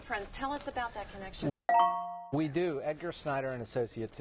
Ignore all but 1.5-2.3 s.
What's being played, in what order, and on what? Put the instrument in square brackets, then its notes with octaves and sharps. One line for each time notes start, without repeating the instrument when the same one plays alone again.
[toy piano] F5
A#5
C#6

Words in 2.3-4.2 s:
We do. Edgar Snyder and Associates